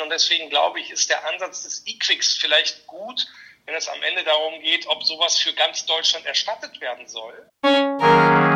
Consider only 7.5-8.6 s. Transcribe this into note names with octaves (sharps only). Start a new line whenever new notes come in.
C#4
D#3 F#3 A#3 C#4 G#4 A#4